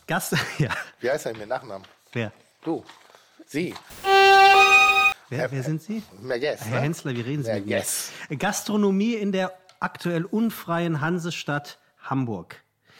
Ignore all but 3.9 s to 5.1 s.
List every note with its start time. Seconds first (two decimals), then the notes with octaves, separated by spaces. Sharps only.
4.06 G4
4.56 D#6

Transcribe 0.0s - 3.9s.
Gast, ja. Wie heißt er mit Nachnamen? Wer? Du. Sie.